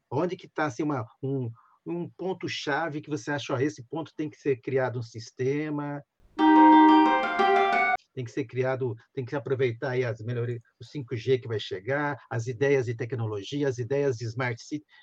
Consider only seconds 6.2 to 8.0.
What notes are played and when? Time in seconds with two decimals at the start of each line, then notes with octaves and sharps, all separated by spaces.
6.39 D#4 G4
6.56 C5
6.72 G4
6.88 G4
7.06 C5
7.23 F5
7.39 G4
7.56 F5
7.73 F#5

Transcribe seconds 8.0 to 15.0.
tem que ser criado, tem que aproveitar aí as melhorias, o 5G que vai chegar, as ideias de tecnologia, as ideias de smart city,